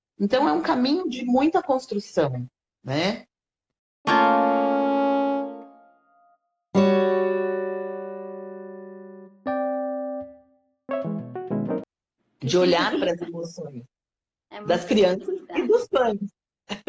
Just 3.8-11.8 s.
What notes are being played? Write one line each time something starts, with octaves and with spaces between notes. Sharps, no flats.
A3 A#3 C#4 F4 D#5 F5
G3 F#4 C#5
C4 D5 G5
C4 C#5 E5
E3 G#3
B2
F#4
B2 D#3 G#3 C#4 E4
F#3 A#3 C4 C#4 D#4 A#4